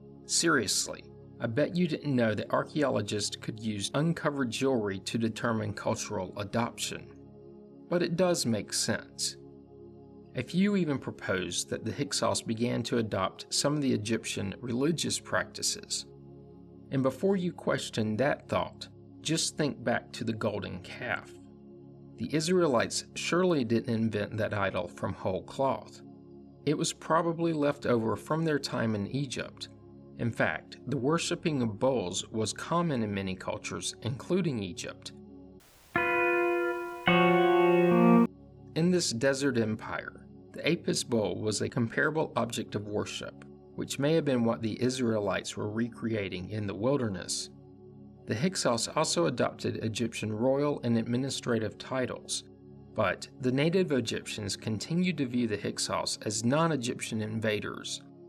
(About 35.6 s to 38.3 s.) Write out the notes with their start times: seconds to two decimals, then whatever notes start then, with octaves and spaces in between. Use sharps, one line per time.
35.96 F4 B4
37.08 F3 F#4 C#5 F#5
37.91 A#3